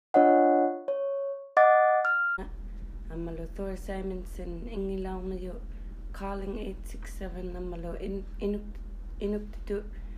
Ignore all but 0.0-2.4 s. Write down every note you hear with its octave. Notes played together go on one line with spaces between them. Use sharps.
D4 F4 C#5 D#5 F#5
C#5
D#5 F#5 D6 A6
F6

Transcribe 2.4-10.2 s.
amalo Thor Simonson engilaw mayo calling 867 amalo in inuk inuktitu